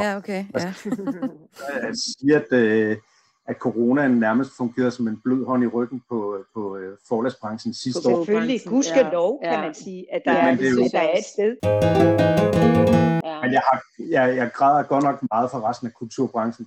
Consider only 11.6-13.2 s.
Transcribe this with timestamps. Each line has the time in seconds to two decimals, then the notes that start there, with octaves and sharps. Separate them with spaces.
11.63 G#2 D#4
11.82 E3 D#4
11.95 G4
12.00 G#2 E4
12.18 E3 D#4
12.37 G#2 G#3
12.53 E3 G#3
12.62 A#3
12.75 G#2
12.87 A#3
12.93 E3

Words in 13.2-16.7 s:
Ja. Men jeg, har, jeg, jeg græder godt nok meget for resten af kulturbranchen.